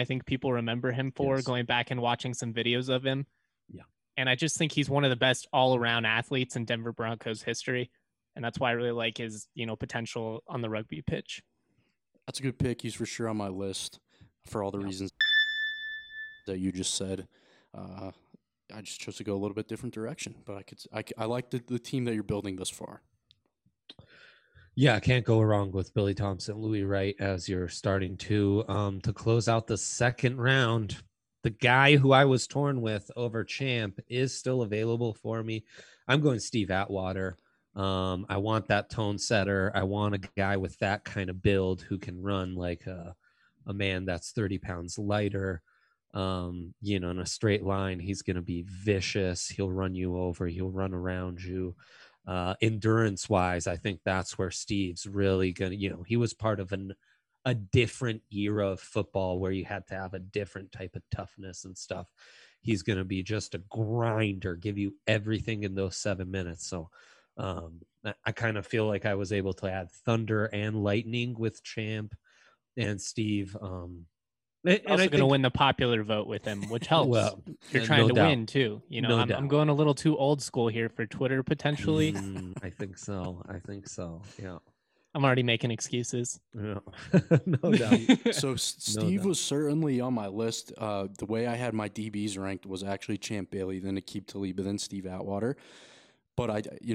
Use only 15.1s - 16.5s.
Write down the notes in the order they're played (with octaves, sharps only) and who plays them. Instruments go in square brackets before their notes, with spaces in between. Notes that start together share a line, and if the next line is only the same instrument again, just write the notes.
[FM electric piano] A6